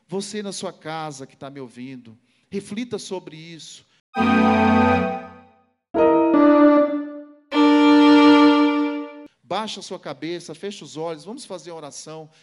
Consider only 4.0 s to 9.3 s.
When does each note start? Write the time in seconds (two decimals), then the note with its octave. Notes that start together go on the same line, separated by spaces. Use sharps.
4.13 F#2 A3 B3 G5 D#6
5.94 E4 A#4 D#5
6.34 D4
7.52 D4 A#4